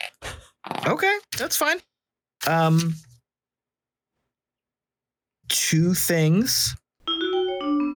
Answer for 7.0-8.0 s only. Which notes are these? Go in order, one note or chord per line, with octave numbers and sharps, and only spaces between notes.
E4
F#4
G5
C#5
D4
B3